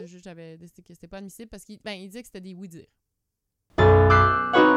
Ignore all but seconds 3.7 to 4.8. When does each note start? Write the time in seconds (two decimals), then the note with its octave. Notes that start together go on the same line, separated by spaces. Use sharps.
3.78 B1 F#2 A6
4.10 D6 E6 F#6 G6 B6 C7
4.53 C4 D#4 F#4 B4 C#5 F#5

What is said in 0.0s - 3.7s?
le juge avait décidé que c'était pas admissible parce qu'il ben, il disait que c'était des oui-dire.